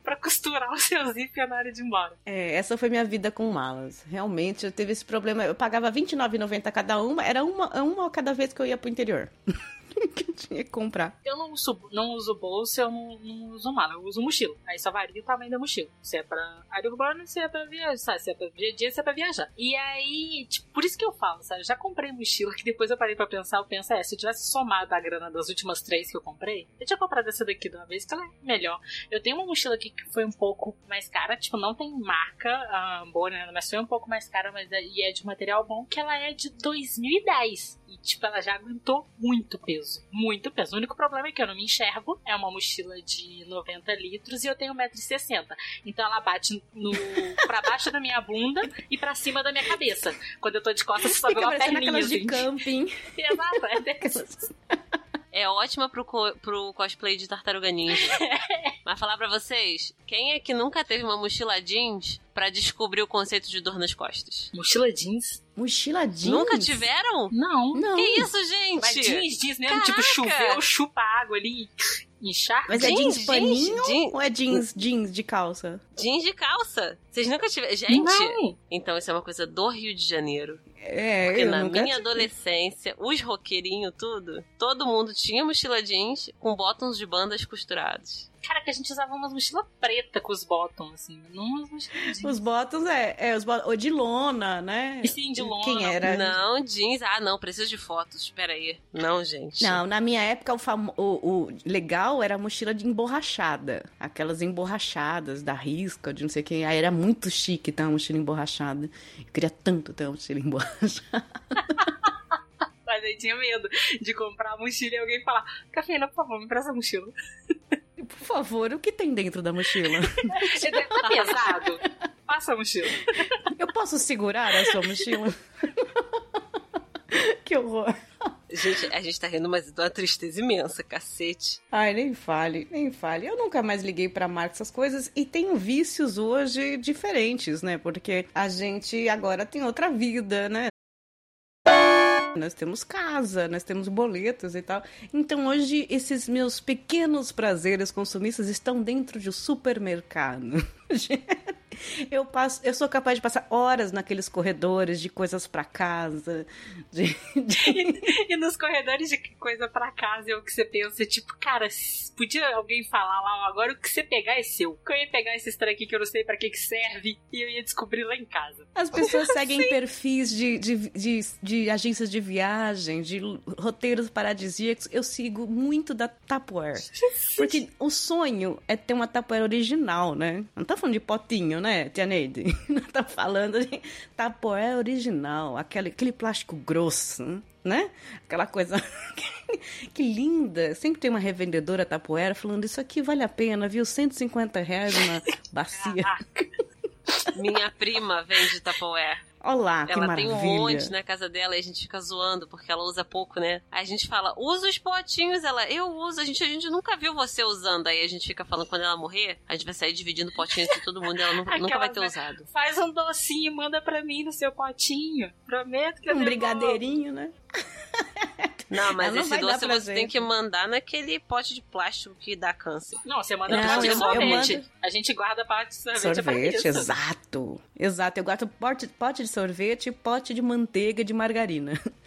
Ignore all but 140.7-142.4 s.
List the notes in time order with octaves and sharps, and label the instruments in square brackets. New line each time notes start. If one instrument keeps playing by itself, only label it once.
[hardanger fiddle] D4 C#6 [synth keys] F4 [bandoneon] D5 G#5 [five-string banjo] E5 F#5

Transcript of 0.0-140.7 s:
pra costurar o seu zíper na hora de ir embora. É, essa foi minha vida com malas. Realmente, eu teve esse problema. Eu pagava R$29,90 cada uma, era uma, uma a cada vez que eu ia pro interior. que eu tinha que comprar. Eu não uso, não uso bolsa, eu não, não uso mala, eu uso mochila. Aí só varia o tamanho da mochila. Se é pra área urbana, se é pra viajar, se é pra dia dia, se é pra viajar. E aí, tipo, por isso que eu falo, sabe? Eu já comprei mochila, que depois eu parei pra pensar, eu penso, é, se eu tivesse somado a grana das últimas três que eu comprei, eu tinha comprado essa daqui de uma vez, que ela é melhor. Eu tenho uma mochila aqui que foi um pouco mais cara, tipo, não tem marca ah, boa, né? Mas foi um pouco mais cara, mas é- e é de material bom, que ela é de 2010. E, tipo, ela já aguentou muito peso. Muito peso. O único problema é que eu não me enxergo. É uma mochila de 90 litros e eu tenho 1,60m. Então ela bate no, pra baixo da minha bunda e pra cima da minha cabeça. Quando eu tô de costas, só vê uma perninha. de camping. Exato, é dessas. É ótima pro, co- pro cosplay de tartaruga ninja. Mas falar pra vocês, quem é que nunca teve uma mochila jeans pra descobrir o conceito de dor nas costas? Mochila jeans? Mochila jeans. Nunca tiveram? Não. Não. Que isso, gente? Mas jeans, jeans mesmo, tipo, Caraca! choveu, chupa água ali e encharca. Mas é Jeans, jeans paninho jeans. ou é jeans, jeans de calça? Jeans de calça. Vocês nunca tiveram? Gente, Não. então isso é uma coisa do Rio de Janeiro. É, Porque eu na nunca minha tive. adolescência, os roqueirinhos tudo, todo mundo tinha mochila jeans com bottoms de bandas costurados. Cara, que a gente usava umas mochilas preta com os bottoms, assim. Não umas mochilas jeans. Os bottoms é, é os bottoms, ou de lona, né? E sim, de lona. Quem era? Não, jeans. Ah, não, preciso de fotos. Espera aí. Não, gente. Não, na minha época o, famo- o, o legal era a mochila de emborrachada. Aquelas emborrachadas da risca, de não sei quem. Aí era muito chique ter uma mochila emborrachada. Eu queria tanto ter uma mochila emborrachada. Mas aí tinha medo de comprar a mochila e alguém falar: Cafeína, por favor, me presta a mochila. Por favor, o que tem dentro da mochila? tá pesado? Passa a mochila. Eu posso segurar a sua mochila? que horror. Gente, a gente tá rindo, mas de uma tristeza imensa, cacete. Ai, nem fale, nem fale. Eu nunca mais liguei pra marca essas coisas e tenho vícios hoje diferentes, né? Porque a gente agora tem outra vida, né?